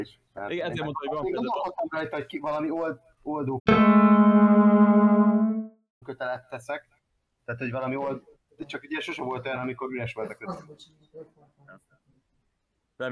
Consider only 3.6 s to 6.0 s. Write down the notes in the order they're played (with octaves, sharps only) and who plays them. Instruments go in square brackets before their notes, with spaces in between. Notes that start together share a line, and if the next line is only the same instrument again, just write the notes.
[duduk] G#3 [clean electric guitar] A3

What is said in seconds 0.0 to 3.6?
is. Mert Igen, ezért mondtam, hogy van Még például- gondolkodtam rajta, hogy ki, valami old, oldó